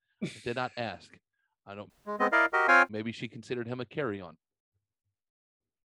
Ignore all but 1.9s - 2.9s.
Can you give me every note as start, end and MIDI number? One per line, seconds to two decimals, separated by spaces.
2.07 2.16 56
2.19 2.27 56
2.19 2.27 59
2.19 2.27 60
2.19 2.27 75
2.32 2.46 64
2.32 2.46 70
2.32 2.46 74
2.32 2.46 75
2.32 2.46 77
2.53 2.67 66
2.53 2.67 67
2.53 2.67 70
2.53 2.67 75
2.68 2.82 60
2.68 2.82 65
2.68 2.82 73
2.68 2.82 77
2.68 2.82 79
2.68 2.82 80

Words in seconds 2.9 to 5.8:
Maybe she considered him a carry-on.